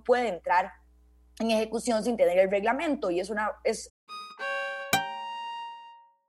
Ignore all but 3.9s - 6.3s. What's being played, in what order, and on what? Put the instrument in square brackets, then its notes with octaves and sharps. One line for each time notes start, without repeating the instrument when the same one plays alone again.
[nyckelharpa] D#6
C#5 G5
[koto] G5 [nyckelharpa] A#5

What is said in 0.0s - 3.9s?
puede entrar en ejecución sin tener el reglamento y es, una, es,